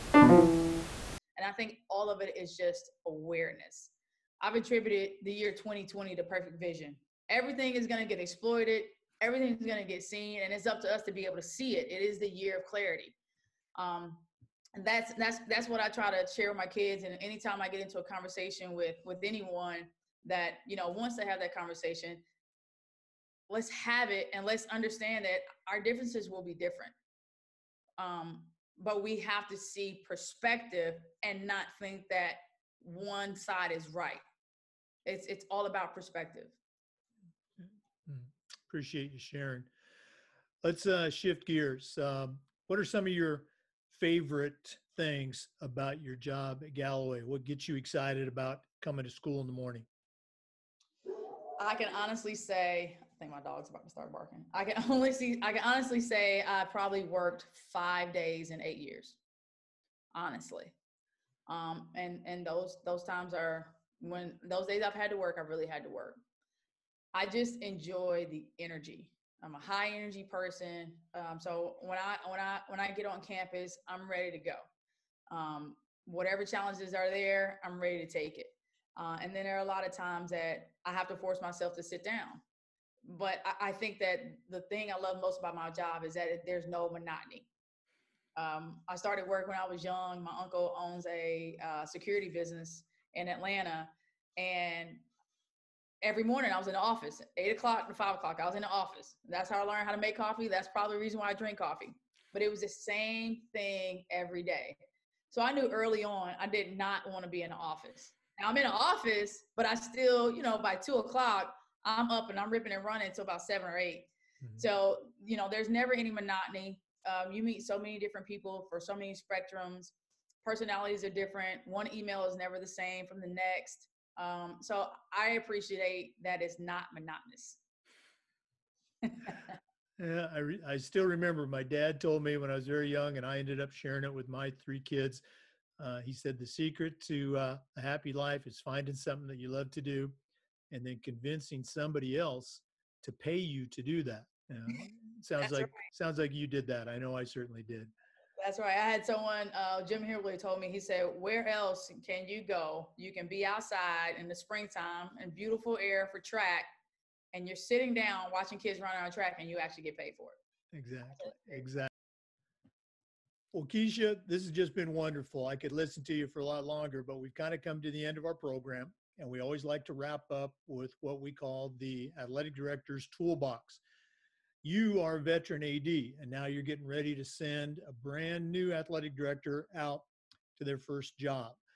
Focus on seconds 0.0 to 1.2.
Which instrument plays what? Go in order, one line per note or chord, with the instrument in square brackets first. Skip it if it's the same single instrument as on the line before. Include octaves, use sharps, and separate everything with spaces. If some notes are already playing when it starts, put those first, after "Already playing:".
[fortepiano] D4
B2
F3
E3